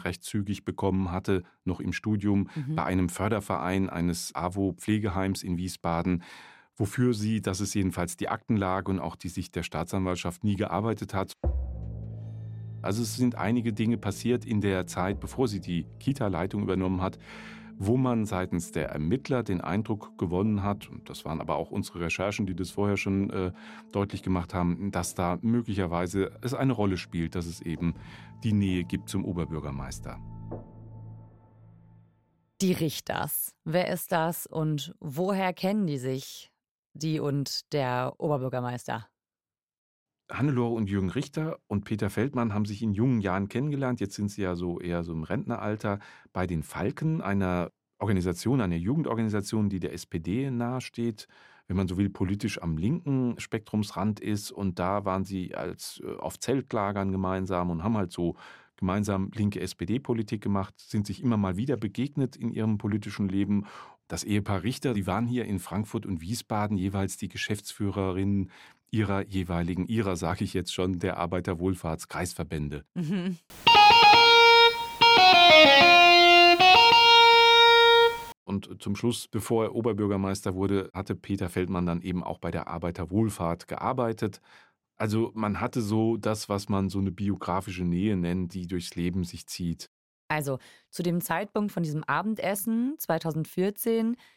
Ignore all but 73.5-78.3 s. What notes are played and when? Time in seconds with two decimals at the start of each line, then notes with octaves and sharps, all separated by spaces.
73.67 A#4
73.76 G#4
73.91 A#4
74.04 G#4
74.14 A#4
75.02 A#4
75.18 F#4
75.34 F4
75.50 D#4
75.66 C#4
75.81 F4
76.61 F#4
76.76 A#4
76.92 A#4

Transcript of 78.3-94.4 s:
Und zum Schluss, bevor er Oberbürgermeister wurde, hatte Peter Feldmann dann eben auch bei der Arbeiterwohlfahrt gearbeitet. Also man hatte so das, was man so eine biografische Nähe nennt, die durchs Leben sich zieht. Also zu dem Zeitpunkt von diesem Abendessen 2014,